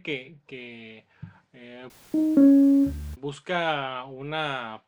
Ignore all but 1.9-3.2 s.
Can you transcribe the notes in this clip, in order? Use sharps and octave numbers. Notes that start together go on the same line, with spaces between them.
D#4
C#4
D2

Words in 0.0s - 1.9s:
que, que eh,